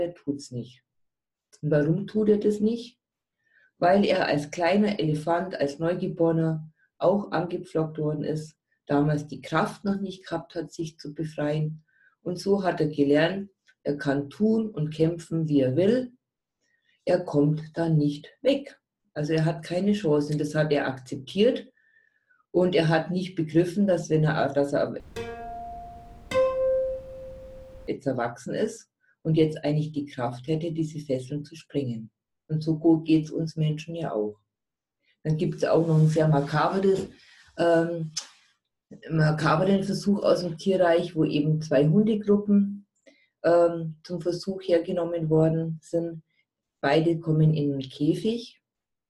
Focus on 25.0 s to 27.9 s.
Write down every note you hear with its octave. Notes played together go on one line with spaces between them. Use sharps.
A#3
C5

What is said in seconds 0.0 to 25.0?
er tut es nicht. Und warum tut er das nicht? Weil er als kleiner Elefant, als Neugeborener auch angepflockt worden ist, damals die Kraft noch nicht gehabt hat, sich zu befreien. Und so hat er gelernt, er kann tun und kämpfen, wie er will. Er kommt da nicht weg. Also er hat keine Chance. Und das hat er akzeptiert. Und er hat nicht begriffen, dass, wenn er, dass er